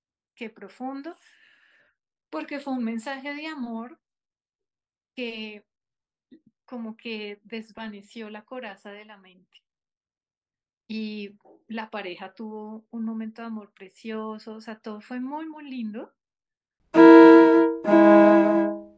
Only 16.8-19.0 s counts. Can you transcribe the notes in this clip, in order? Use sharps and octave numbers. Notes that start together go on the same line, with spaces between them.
E4 A#4
G#3 E4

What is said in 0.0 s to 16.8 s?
Qué profundo. Porque fue un mensaje de amor que como que desvaneció la coraza de la mente. Y la pareja tuvo un momento de amor precioso, o sea, todo fue muy, muy lindo